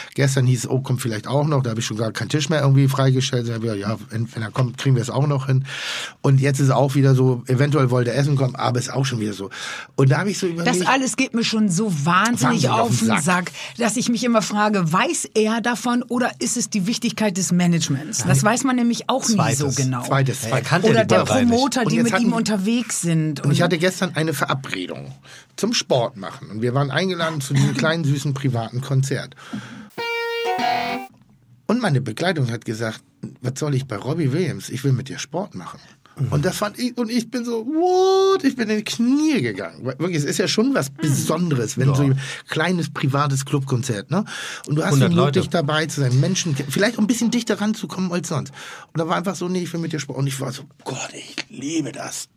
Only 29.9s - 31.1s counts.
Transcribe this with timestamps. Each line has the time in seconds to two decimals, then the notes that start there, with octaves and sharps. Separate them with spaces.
29.99 A#4
30.45 F#4 C5 A#5
30.59 B3 A#4 F5 F#5 G#5
30.89 G4